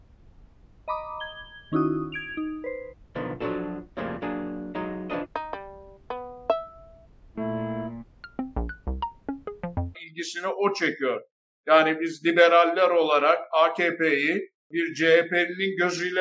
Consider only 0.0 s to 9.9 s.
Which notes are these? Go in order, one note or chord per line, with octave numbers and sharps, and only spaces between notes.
D#5 A#5 B5 D6 D#6
G#6 G7
D#3 C#4 D#4 E4 F#4 D#6
G#6 D7 F7
D#4
B4 C5
B1 D3 D#3 F3 B3
F3 F#3 A3 D4 F#4 A4
F2 A2 C#3 F3 G3 A#3
F#3 A#3 D4 G#4
F#3 G#3 D#4
E3 F3 C4 D4 D#5
D#4
G3
B3
E5
A#2 A3 E4
F6
C4
A#1
F#6
C2
A#5
C#4
G#4
F3
F2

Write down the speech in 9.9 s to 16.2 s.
ilgisini o çekiyor. Yani biz liberaller olarak AKP'yi bir CHP'nin gözüyle